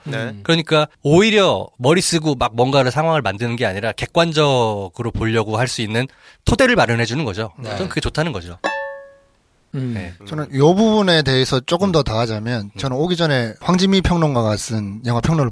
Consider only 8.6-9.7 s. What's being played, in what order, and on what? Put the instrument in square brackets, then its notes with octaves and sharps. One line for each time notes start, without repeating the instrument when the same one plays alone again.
[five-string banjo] C#5 A5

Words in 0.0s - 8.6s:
네. 그러니까 오히려 머리 쓰고 막 뭔가를 상황을 만드는 게 아니라 객관적으로 보려고 할 수 있는 토대를 마련해 주는 거죠. 저는 그게 좋다는 거죠.